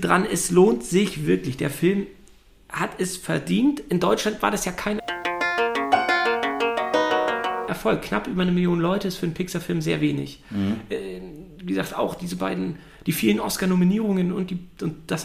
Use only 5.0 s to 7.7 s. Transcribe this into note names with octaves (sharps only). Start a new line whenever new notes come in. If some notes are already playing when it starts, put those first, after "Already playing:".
Already playing: F5
F3
F3
F4
A#3
C#3
F3 F#5
F4
A#3
C#3
A#3
F#3 D#5
D#4 B4
F#3 A#4
A#3 A#4
F#3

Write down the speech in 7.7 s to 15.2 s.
Erfolg. Knapp über eine Million Leute ist für einen Pixar-Film sehr wenig. Äh, wie gesagt, auch diese beiden, die vielen Oscar-Nominierungen und, die, und dass